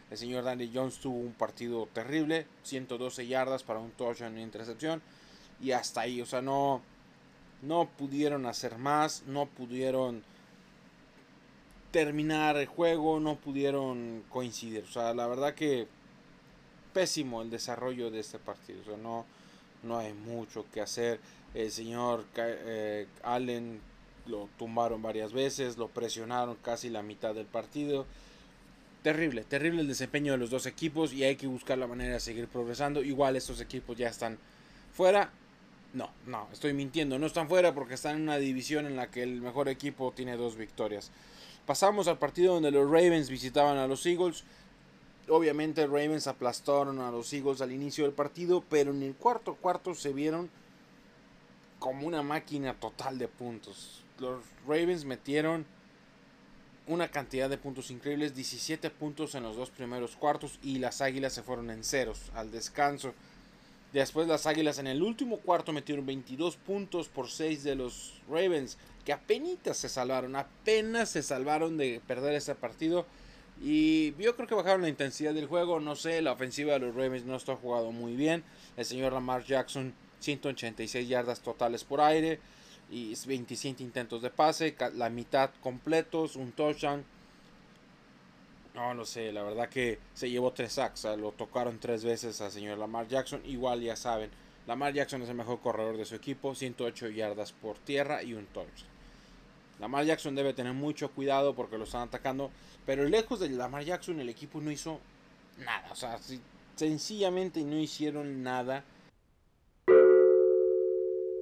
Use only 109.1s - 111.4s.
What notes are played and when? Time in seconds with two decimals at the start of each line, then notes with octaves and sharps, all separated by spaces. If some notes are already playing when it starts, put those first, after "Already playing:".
109.88 F#4 A4 C5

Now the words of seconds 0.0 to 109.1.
El señor Danny Jones tuvo un partido terrible, 112 yardas para un touchdown y intercepción. Y hasta ahí, o sea, no, no pudieron hacer más, no pudieron terminar el juego, no pudieron coincidir. O sea, la verdad que pésimo el desarrollo de este partido. O sea, no, no hay mucho que hacer. El señor eh, Allen lo tumbaron varias veces, lo presionaron casi la mitad del partido. Terrible, terrible el desempeño de los dos equipos y hay que buscar la manera de seguir progresando. Igual estos equipos ya están fuera no, no, estoy mintiendo. No están fuera porque están en una división en la que el mejor equipo tiene dos victorias. Pasamos al partido donde los Ravens visitaban a los Eagles. Obviamente Ravens aplastaron a los Eagles al inicio del partido, pero en el cuarto cuarto se vieron como una máquina total de puntos. Los Ravens metieron una cantidad de puntos increíbles, 17 puntos en los dos primeros cuartos y las Águilas se fueron en ceros al descanso. Después las Águilas en el último cuarto metieron 22 puntos por 6 de los Ravens, que apenas se salvaron, apenas se salvaron de perder ese partido. Y yo creo que bajaron la intensidad del juego, no sé, la ofensiva de los Ravens no está jugando muy bien. El señor Lamar Jackson, 186 yardas totales por aire y 27 intentos de pase, la mitad completos, un touchdown no, no sé, la verdad que se llevó tres sacks, lo tocaron tres veces al señor Lamar Jackson. Igual ya saben, Lamar Jackson es el mejor corredor de su equipo, 108 yardas por tierra y un touchdown. Lamar Jackson debe tener mucho cuidado porque lo están atacando, pero lejos de Lamar Jackson el equipo no hizo nada, o sea, sencillamente no hicieron nada